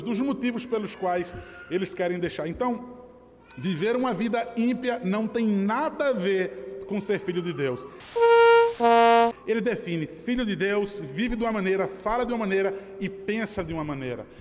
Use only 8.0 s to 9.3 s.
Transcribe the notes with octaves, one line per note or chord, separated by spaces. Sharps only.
A#4
A#3